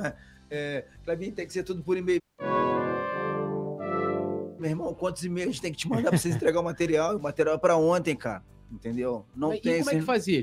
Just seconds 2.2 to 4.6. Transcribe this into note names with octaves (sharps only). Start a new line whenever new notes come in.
F#1 E2 B2 G#3 B4 C#5
C5 D5
F2 D3 G3
G2 D3 F3 A3 D5 E5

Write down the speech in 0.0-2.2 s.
É, é, Clebinho, tem que ser tudo por e-mail.